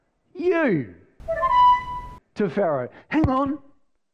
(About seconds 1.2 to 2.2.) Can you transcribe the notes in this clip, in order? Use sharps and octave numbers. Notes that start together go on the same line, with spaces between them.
E5
D5
C6
B5